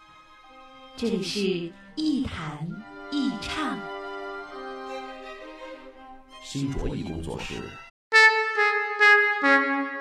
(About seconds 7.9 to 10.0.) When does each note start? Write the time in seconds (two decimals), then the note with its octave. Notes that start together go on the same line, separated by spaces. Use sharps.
8.14 A4
8.57 G#4
9.01 G#4
9.43 C#4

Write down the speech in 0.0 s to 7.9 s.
这里是一谈新卓艺工作室